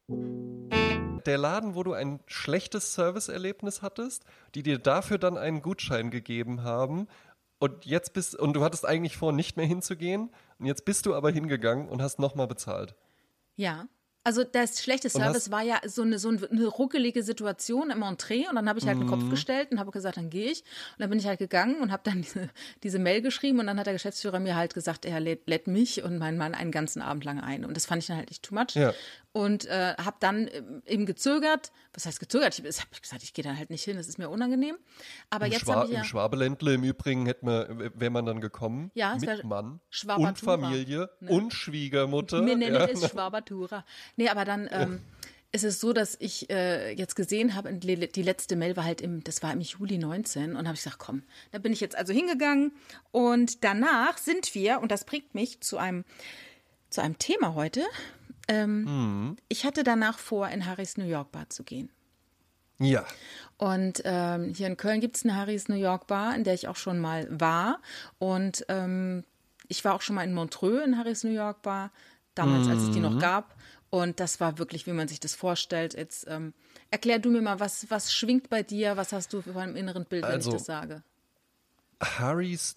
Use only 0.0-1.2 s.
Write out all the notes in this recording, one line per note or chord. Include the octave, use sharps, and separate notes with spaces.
B2 G#3 B3 F#4
E2 C#3 F#3 A3 B3 E4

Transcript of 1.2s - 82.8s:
der Laden, wo du ein schlechtes Serviceerlebnis hattest, die dir dafür dann einen Gutschein gegeben haben. Und jetzt bist, und du hattest eigentlich vor, nicht mehr hinzugehen. Und jetzt bist du aber hingegangen und hast nochmal bezahlt. Ja. Also das schlechte Service war ja so eine, so eine ruckelige Situation im Entree und dann habe ich halt Mhm. Kopf gestellt und habe gesagt, dann gehe ich. Und dann bin ich halt gegangen und habe dann diese, diese Mail geschrieben und dann hat der Geschäftsführer mir halt gesagt, er lädt, lädt mich und meinen Mann einen ganzen Abend lang ein. Und das fand ich dann halt nicht too much. Ja. Und äh, habe dann ähm, eben gezögert. Was heißt gezögert? Ich habe gesagt, ich gehe da halt nicht hin, das ist mir unangenehm. Aber Im, jetzt Schwa ich ja... Im Schwabeländle im Übrigen hätte man, wäre man dann gekommen. Ja, mit Mann Schwabatura, und Familie ne? und Schwiegermutter. Wir nennen ja. es Schwabatura. Nee, aber dann ähm, ist es so, dass ich äh, jetzt gesehen habe, die letzte Mail war halt im, das war im Juli 19 und habe ich gesagt, komm, da bin ich jetzt also hingegangen und danach sind wir, und das bringt mich zu einem, zu einem Thema heute, ähm, ich hatte danach vor, in Harrys New York Bar zu gehen. Ja. Und ähm, hier in Köln gibt's eine Harrys New York Bar, in der ich auch schon mal war. Und ähm, ich war auch schon mal in Montreux in Harrys New York Bar, damals, als es die noch gab. Und das war wirklich, wie man sich das vorstellt. Jetzt ähm, erklär du mir mal, was, was schwingt bei dir? Was hast du für ein inneren Bild, wenn Also, ich das sage? Harry's